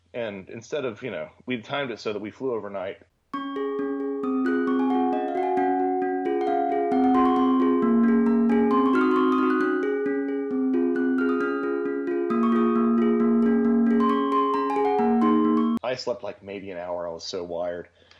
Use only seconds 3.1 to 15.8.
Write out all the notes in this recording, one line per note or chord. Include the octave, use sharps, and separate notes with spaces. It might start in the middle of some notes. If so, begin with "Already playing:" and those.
C#4 C#6
G#4
C#4
G#4
C4 D#6
F4 G#4 F#6
C4 C#6
G#5
F4 G#4 F#5
C#4 D#5
F5
F#4 F#5
G#5
C#4 F#5
F#4
C#4
F4 G#4
F#5
C#4 F5
F4 G#4
C4 F#5
F#5
F4 G#4 C6
C#6
C4 C6
F4 G#4
A#3
C#4 G#4
A#3 A#5
C#4 G#4 G#5
C4 C6
C#6
D#4 F#4 F6
D#6
C6
C4 C#6
D#6
D#4 F#4 F6
F#6
C#4 F#6
G#4
C#4
G#4
C4
F4 G#4
C4 F#6
F4 G#4 F6
D#6
C#4 F6
F4 G#4
C#4
F4 G#4
A#3 D#6
C#6
F4 G#4 D#6
A#3
F4 G#4
A#3
C#4 G#4
A#3
C#4 G#4
C6
C#4 C#6
G#4 C6
C#4 A#5
G#5
G#4
F#5
A#3 A#5
D#4 G#4 C6
A#3
C#6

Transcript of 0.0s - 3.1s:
And instead of, you know, we timed it so that we flew overnight.